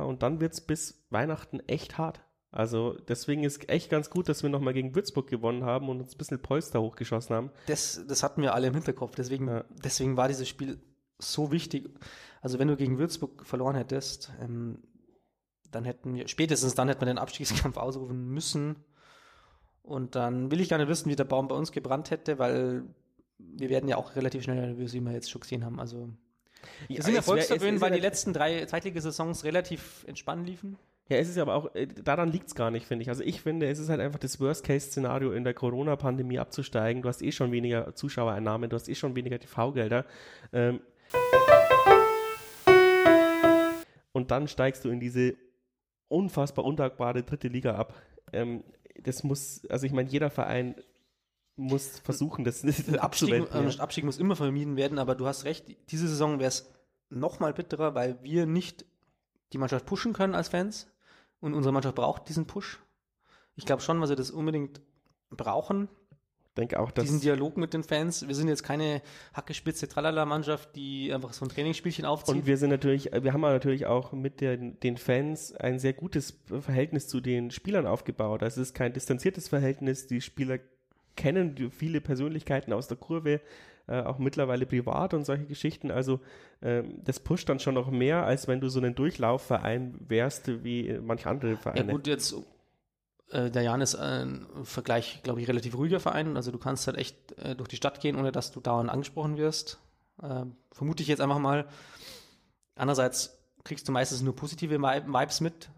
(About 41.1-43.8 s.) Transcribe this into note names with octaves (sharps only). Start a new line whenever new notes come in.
B4
C5
D5
E5
C5
G4
A4
F#4
E4
E4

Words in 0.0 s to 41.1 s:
Und dann wird's bis Weihnachten echt hart. Also deswegen ist echt ganz gut, dass wir nochmal gegen Würzburg gewonnen haben und uns ein bisschen Polster hochgeschossen haben. Das, das hatten wir alle im Hinterkopf. Deswegen, ja. deswegen war dieses Spiel so wichtig. Also wenn du gegen Würzburg verloren hättest, ähm, dann hätten wir, spätestens dann hätten wir den Abstiegskampf ausrufen müssen. Und dann will ich gar nicht wissen, wie der Baum bei uns gebrannt hätte, weil wir werden ja auch relativ schnell nervös, wie wir jetzt schon gesehen haben. Also wir ja, sind erfolgsverwöhnt, weil die letzten drei Zweitliga-Saisons relativ entspannt liefen. Ja, es ist aber auch, äh, daran liegt's gar nicht, finde ich. Also ich finde, es ist halt einfach das Worst-Case-Szenario in der Corona-Pandemie abzusteigen. Du hast eh schon weniger Zuschauereinnahmen, du hast eh schon weniger TV-Gelder. Ähm,